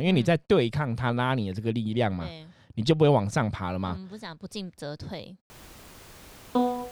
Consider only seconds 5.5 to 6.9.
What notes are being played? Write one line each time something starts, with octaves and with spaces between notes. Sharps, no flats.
B3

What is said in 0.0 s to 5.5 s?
因为你在对抗他拉你的这个力量嘛。你就不会往上爬了吗？不讲不进则退。